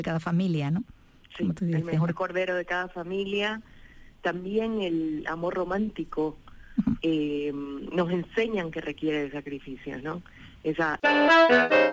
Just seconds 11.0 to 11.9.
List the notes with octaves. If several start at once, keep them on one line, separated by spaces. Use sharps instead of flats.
D#2 G#2 D4
E4
E2 B3
C#3 G3 D#4 C5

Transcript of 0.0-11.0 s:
de cada familia, ¿no? Sí, el mejor cordero de cada familia. También el amor romántico eh, nos enseñan que requiere de sacrificios, ¿no? Esa,